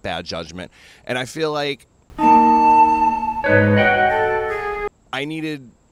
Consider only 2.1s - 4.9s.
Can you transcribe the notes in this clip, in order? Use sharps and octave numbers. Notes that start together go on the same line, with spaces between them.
A#3 D#4 A5
G#2 D#4 B4 C#5
F#4 D#5 F#5 G5
A4
G#4